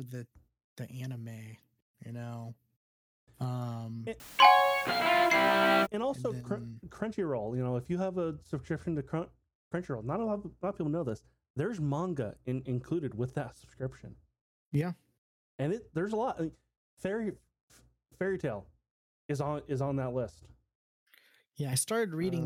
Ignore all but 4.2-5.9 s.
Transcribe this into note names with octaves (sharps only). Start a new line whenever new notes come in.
C#5 F#5 G#5 C6
B1 F5
E4 F4
G3 E4 C7